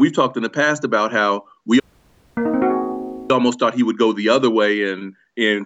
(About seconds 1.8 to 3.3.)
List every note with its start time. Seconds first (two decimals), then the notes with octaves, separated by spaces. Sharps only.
2.37 A#3
2.45 D#4
2.54 C4
2.62 F#4
2.70 G#4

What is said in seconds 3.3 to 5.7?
almost thought he would go the other way and and